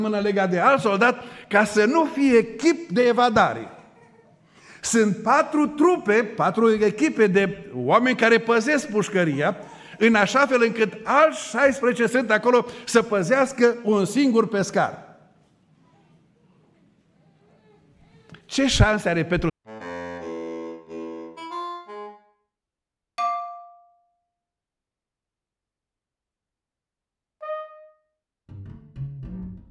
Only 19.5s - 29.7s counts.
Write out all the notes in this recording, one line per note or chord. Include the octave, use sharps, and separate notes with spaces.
A2
F2
E2
E2
E4
F4
G#3
F5 D6
D#5
G2
D3 A3
C#3
A1 F#3
G2
C4